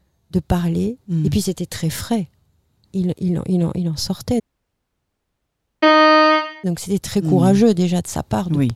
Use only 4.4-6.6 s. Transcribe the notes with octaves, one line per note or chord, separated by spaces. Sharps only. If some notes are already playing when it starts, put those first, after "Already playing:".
D#4